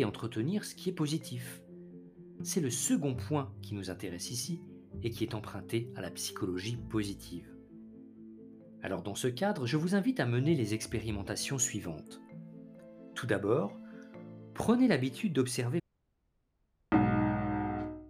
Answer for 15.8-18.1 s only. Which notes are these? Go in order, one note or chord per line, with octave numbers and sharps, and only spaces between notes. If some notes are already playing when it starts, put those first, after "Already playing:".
B1 G#2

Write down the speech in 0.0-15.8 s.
entretenir ce qui est positif. C'est le second point qui nous intéresse ici et qui est emprunté à la psychologie positive. Alors dans ce cadre, je vous invite à mener les expérimentations suivantes. Tout d'abord, prenez l'habitude d'observer